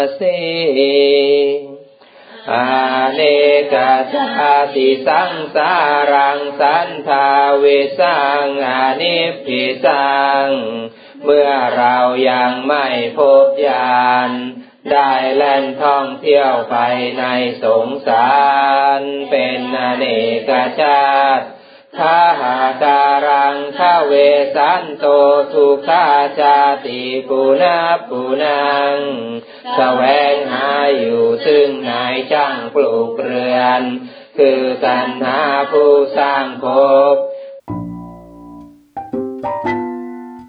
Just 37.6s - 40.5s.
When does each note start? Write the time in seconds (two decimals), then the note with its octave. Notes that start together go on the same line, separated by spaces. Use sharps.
37.68 A#1 B5
38.97 G5
39.13 C4 G4
39.43 D5 G5 A#5 B5
39.64 B3 F4 A5 B6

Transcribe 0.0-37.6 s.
สีอาเนกาชาติสังสารังสันทาเวสังอานิพิสังเมื่อเรายังไม่พบญาณได้แล่นท่องเที่ยวไปในสงสาร เป็นอเนกชาติข้าหาการังข้าเวสันโตทุกขาจาติปุนาปุนังแสวงหาอยู่ซึ่งนายจ้างปลูกเรือนคือตัณหาผู้สร้างภพ